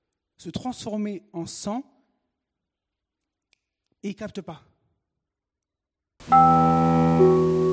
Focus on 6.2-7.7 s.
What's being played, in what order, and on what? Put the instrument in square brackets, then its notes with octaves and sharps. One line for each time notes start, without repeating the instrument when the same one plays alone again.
[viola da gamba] E2 [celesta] G5 E6
[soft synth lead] F#4